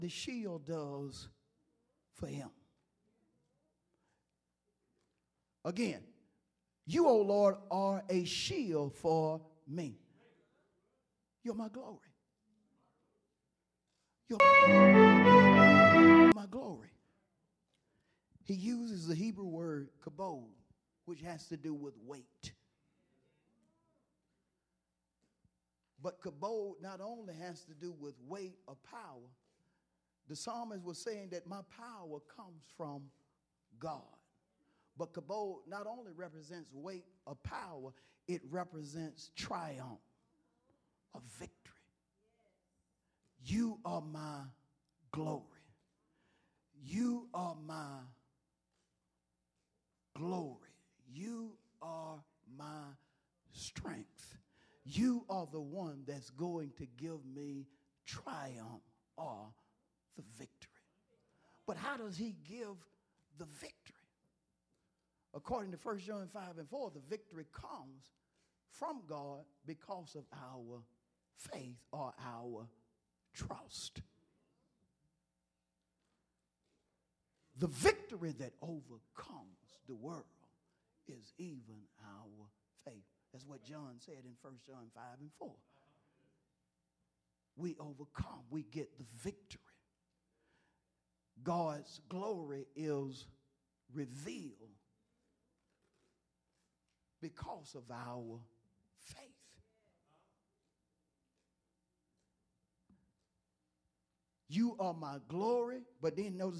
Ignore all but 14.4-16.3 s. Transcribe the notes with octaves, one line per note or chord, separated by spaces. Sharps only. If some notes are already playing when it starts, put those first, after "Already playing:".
Already playing: C#5
G2 E3 G3 B3
A4
G2 D3 G3 B3 B4
E5
G2 E3 B3 E4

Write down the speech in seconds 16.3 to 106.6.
my glory. He uses the Hebrew word kabod, which has to do with weight. But kabod not only has to do with weight or power, the psalmist was saying that my power comes from God. But kabod not only represents weight or power, it represents triumph, a victory. You are my glory. You are my glory. You are my strength. You are the one that's going to give me triumph or the victory. But how does he give the victory? According to 1 John 5 and 4, the victory comes from God because of our faith or our trust. The victory that overcomes the world is even our faith. That's what John said in 1 John 5 and 4. We overcome, we get the victory. God's glory is revealed because of our faith. You are my glory, but then notice